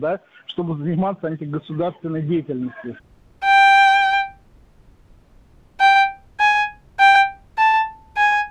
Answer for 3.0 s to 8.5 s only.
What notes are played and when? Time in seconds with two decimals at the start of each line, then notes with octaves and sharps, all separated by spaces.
3.44 G5
5.80 G5
6.40 G#5
6.99 G5
7.58 A5
8.17 G#5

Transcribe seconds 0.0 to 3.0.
да, чтобы заниматься антигосударственной деятельностью.